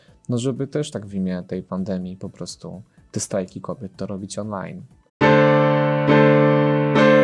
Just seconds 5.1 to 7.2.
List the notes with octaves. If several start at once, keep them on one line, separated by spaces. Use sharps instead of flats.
D3 A3 D4 A4 C5
D3 A3 D4 A4 C5
D3 A3 D4 A4 C5